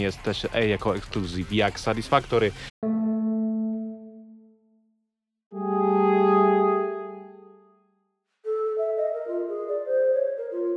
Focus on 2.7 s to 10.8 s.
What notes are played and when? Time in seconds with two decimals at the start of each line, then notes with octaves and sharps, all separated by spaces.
2.83 A3
5.53 G3 A3 G4 G#4
8.45 A4
8.65 A4
8.78 E5
8.97 D#5
9.13 A#4
9.28 F4
9.48 G#4
9.68 D5
9.86 C5
10.13 C#5
10.37 A#4
10.52 F4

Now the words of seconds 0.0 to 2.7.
jest też e, jako ekskluzyw, jak Satisfactory